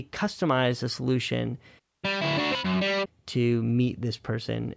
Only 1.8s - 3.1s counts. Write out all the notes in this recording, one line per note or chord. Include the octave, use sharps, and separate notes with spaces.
G3
D2 E4
D4 F#4
C4 B5
F#2
G3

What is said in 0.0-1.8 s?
customize a solution